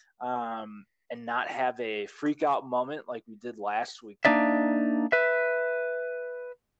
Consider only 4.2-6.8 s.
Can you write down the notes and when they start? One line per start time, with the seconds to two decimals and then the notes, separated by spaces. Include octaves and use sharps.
4.25 A#3 D4 D#4 D5 E5
5.12 B4 E5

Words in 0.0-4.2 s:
um, and not have a freak out moment like we did last week.